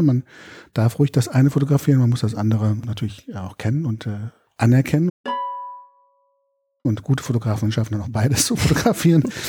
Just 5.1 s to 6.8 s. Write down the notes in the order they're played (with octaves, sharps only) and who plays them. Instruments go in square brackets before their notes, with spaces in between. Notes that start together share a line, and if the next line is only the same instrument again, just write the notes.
[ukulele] C#5 B5